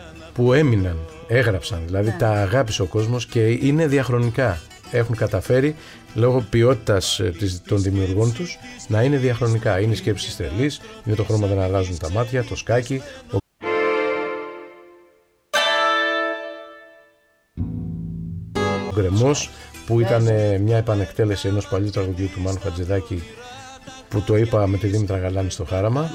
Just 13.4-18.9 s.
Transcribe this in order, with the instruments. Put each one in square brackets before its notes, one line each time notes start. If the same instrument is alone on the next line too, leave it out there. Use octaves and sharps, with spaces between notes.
[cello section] D#4 F4 A4 C5 D5
[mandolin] E4 A4 C5 D5
[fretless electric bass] A1 F#2 B3
[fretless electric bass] G2 [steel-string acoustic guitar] B2 D3 G#4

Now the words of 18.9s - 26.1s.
γκρεμός που ήταν ε, μια επανεκτέλεση ενός παλιού τραγουδιού του Μάνου Χατζηδάκη που το είπα με τη Δήμητρα Γαλάνη στο χάραμα.